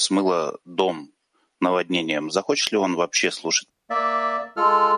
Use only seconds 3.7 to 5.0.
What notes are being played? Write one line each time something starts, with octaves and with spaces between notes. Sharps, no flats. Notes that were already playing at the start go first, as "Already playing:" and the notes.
A#3 D5 E5
G#3 F4 A4 F6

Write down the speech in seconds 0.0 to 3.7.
смыло дом наводнением, захочет ли он вообще слушать